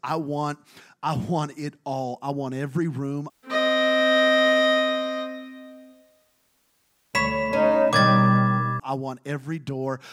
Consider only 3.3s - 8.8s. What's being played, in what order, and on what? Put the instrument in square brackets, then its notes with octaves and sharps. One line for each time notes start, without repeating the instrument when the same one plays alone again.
[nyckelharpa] C4 D#5
[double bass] D2 [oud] C#5 [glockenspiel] B5 B6 E7
[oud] C#4 [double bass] D#4
[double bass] B2 [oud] D#3 G3 [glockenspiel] D6 G#6 A6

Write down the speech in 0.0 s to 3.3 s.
I want I want it all. I want every room.